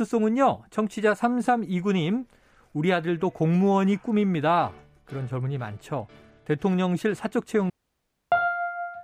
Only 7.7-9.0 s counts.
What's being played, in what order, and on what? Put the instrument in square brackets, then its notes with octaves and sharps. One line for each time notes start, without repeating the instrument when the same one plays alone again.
[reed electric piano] F5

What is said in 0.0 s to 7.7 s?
송은요. 청취자 3329님. 우리 아들도 공무원이 꿈입니다. 그런 젊은이 많죠. 대통령실 사적 채용